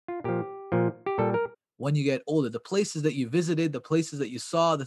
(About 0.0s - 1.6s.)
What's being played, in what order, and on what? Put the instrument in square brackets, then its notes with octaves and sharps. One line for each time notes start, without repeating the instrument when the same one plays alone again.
[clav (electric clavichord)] F4
A#2 F3 G4
A#2 F3
G4
A#2 G3 A4
A#4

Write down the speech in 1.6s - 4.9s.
when you get older, the places that you visited, the places that you saw, the